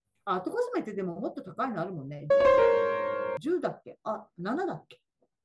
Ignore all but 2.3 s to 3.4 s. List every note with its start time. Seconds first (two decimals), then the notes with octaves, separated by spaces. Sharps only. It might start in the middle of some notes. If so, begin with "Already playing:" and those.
Already playing: C#5
2.40 C#5
2.45 C5
2.58 A#4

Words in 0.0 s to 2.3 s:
アットコスメってでももっと高いのあるもんね。